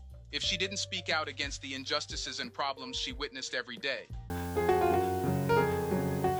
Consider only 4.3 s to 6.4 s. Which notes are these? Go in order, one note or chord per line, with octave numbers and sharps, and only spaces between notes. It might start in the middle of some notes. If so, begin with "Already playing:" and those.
Already playing: F2
F3 G#4
F#4
F4
F#2 F#4
C#3 F#3
A#4
F2 G#4
C#3 F#3
F#4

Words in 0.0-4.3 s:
If she didn't speak out against the injustices and problems she witnessed every day,